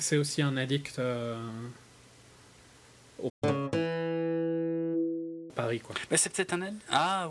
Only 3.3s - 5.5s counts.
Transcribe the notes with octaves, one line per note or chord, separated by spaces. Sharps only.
D3
C#3
E3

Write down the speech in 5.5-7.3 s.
pari, quoi. Mais c'est peut-être un aide. Ah